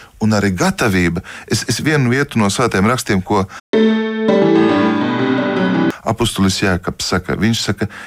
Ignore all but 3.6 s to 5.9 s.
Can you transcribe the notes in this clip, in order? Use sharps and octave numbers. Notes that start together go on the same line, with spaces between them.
A3
G3
E3
A2
G2
G2
B2
C3
G3
F#3
E3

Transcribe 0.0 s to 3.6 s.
un arī gatavība. Es, es vienu vietu no svētiem rakstiem, ko